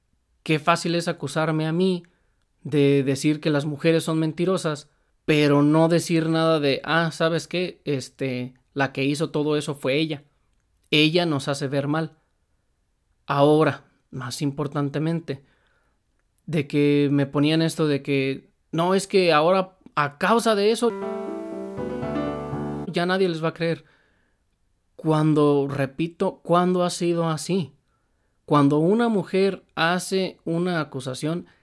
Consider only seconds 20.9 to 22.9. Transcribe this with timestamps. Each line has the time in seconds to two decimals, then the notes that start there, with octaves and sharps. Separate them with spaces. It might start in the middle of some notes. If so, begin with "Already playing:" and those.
Already playing: G3
21.01 A3 G4
21.27 E4
21.52 G3
21.77 D2 B3
21.89 B3
22.02 D2 A3
22.15 D4
22.27 D3
22.52 D2